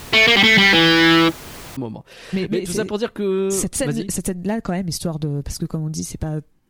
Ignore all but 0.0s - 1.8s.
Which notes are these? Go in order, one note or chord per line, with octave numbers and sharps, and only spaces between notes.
A3
A#3
G3
A3
G3
E3